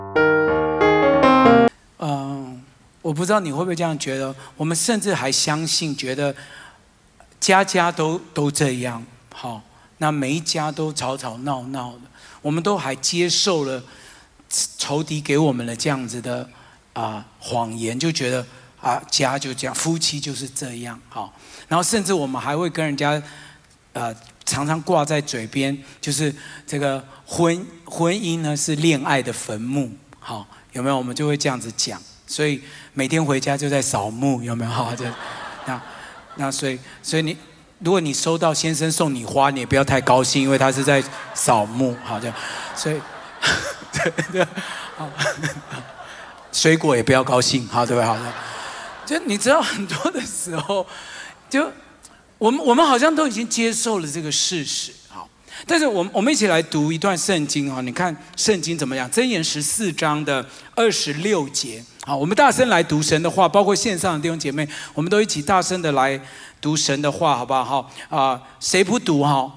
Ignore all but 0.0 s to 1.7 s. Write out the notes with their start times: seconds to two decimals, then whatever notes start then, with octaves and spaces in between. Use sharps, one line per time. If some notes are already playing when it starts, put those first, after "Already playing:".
Already playing: G2
0.15 D#3 A#4
0.48 D#2
0.81 D#3 G#4
1.02 C#4
1.13 D#2
1.23 C4
1.44 C3 A#3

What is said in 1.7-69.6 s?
嗯，我不知道你会不会这样觉得，我们甚至还相信，觉得家家都都这样，好，那每一家都吵吵闹闹的，我们都还接受了。仇敌给我们的这样子的啊谎言，就觉得啊家就这样，夫妻就是这样，好，然后甚至我们还会跟人家呃常常挂在嘴边，就是这个婚婚姻呢是恋爱的坟墓，好有没有？我们就会这样子讲，所以每天回家就在扫墓，有没有？好，这那那所以所以你如果你收到先生送你花，你也不要太高兴，因为他是在扫墓，好，这样，所以。对对，好，水果也不要高兴，好对不对？好的，就你知道很多的时候，就我们我们好像都已经接受了这个事实，好，但是我们我们一起来读一段圣经啊，你看圣经怎么样？箴言十四章的二十六节，好，我们大声来读神的话，包括线上的弟兄姐妹，我们都一起大声的来。读神的话，好不好？好啊，谁不读哈？